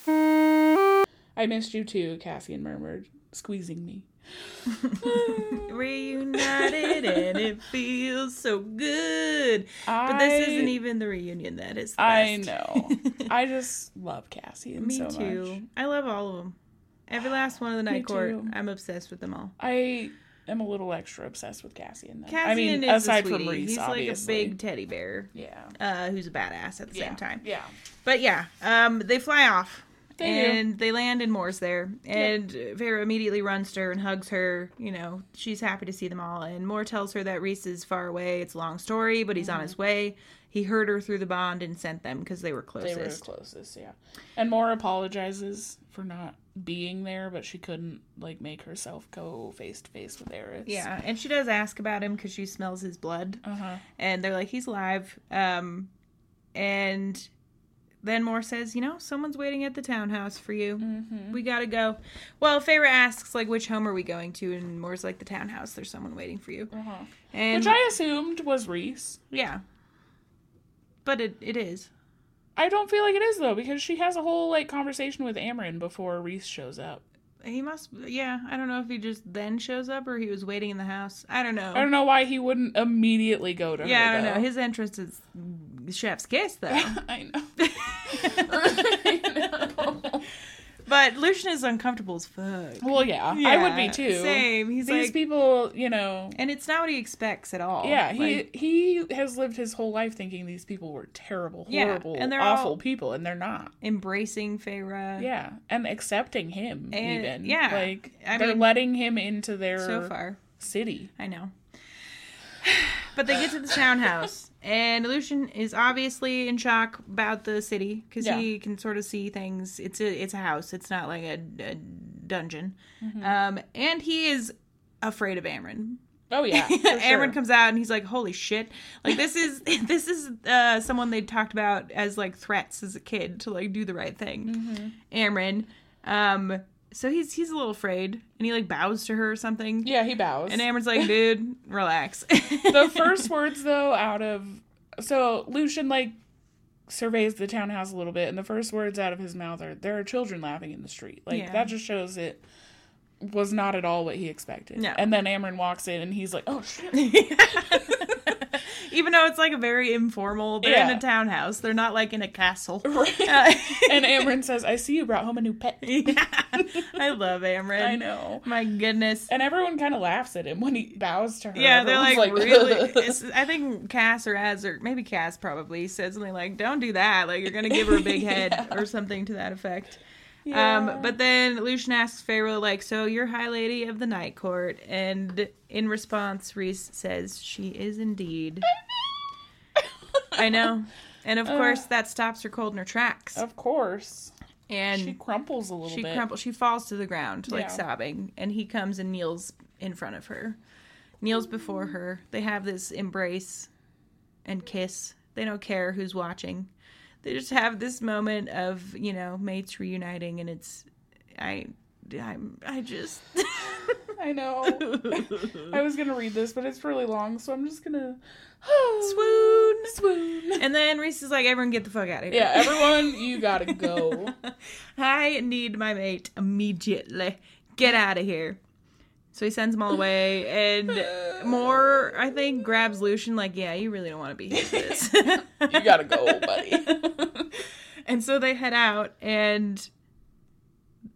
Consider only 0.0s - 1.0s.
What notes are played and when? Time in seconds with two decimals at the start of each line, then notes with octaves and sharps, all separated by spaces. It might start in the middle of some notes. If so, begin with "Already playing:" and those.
0.08 D#4
0.76 G4